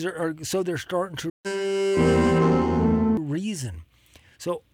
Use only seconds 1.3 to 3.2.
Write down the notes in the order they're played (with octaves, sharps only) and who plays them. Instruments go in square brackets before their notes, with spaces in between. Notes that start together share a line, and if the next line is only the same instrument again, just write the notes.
[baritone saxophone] G3
[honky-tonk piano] E2 A#3 [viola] C4
[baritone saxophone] F#2
[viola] A3